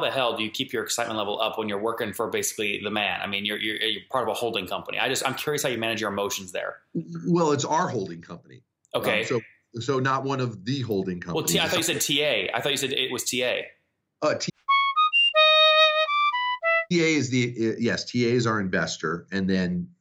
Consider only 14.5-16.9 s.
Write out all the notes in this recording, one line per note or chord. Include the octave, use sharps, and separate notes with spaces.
C#6
D#6
F7
D#5
D6
B5
E5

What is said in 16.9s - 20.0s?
is the uh, yes, TA is our investor, and then